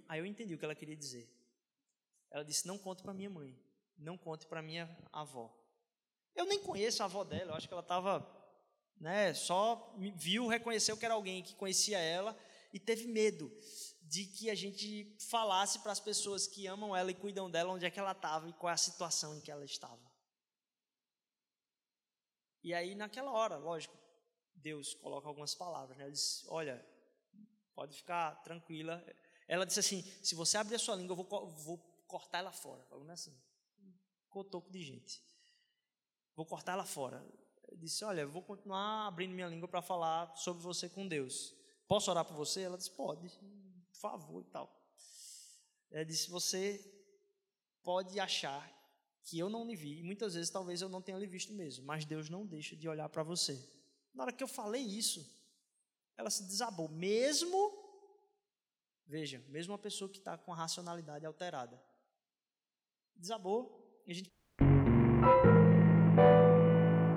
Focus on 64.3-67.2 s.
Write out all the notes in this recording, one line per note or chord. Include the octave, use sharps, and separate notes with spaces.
F#1 C#3
C#2 A#2
C5 B5 E6
A2 E3 G#3 A#4
B4 D5 F#5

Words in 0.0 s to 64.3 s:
Aí eu entendi o que ela queria dizer. Ela disse: Não conte para minha mãe, não conte para minha avó. Eu nem conheço a avó dela, eu acho que ela estava, né, só viu, reconheceu que era alguém que conhecia ela e teve medo de que a gente falasse para as pessoas que amam ela e cuidam dela onde é que ela estava e qual é a situação em que ela estava. E aí, naquela hora, lógico, Deus coloca algumas palavras. Né? Ele diz: Olha, pode ficar tranquila. Ela disse assim: Se você abrir a sua língua, eu vou, vou cortar ela fora. Falando assim, cotoco de gente. Vou cortar ela fora. Eu disse: Olha, vou continuar abrindo minha língua para falar sobre você com Deus. Posso orar por você? Ela disse: Pode, por favor e tal. Ela disse: Você pode achar que eu não lhe vi, e muitas vezes talvez eu não tenha lhe visto mesmo, mas Deus não deixa de olhar para você. Na hora que eu falei isso, ela se desabou, mesmo, veja, mesmo uma pessoa que está com a racionalidade alterada. Desabou, e a gente